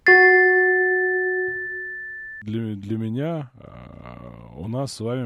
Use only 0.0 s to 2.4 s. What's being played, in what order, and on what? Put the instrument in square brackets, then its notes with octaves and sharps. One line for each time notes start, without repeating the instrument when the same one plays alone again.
[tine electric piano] F#4 C7 [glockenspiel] A6